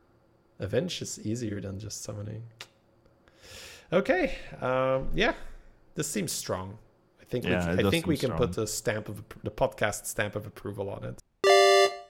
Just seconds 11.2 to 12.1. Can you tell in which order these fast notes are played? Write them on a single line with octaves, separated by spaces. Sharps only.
G4 D5 F5